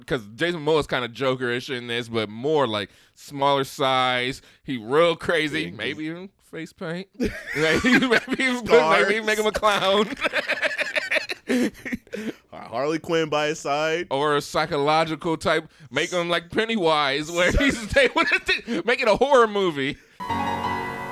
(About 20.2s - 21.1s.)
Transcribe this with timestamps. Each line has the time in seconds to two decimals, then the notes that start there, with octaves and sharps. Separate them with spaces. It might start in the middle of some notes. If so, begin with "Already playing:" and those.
Already playing: F#3 B5 C#6
20.29 F#1 A#5
20.39 G#5
20.47 A#5
20.64 F#1 B5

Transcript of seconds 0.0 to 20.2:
because Jason Momoa is kind of Jokerish in this, but more like smaller size. He real crazy. Maybe even face paint. maybe maybe, maybe make him a clown. Harley Quinn by his side. or a psychological type. Make him like Pennywise, where he's they make it a horror movie.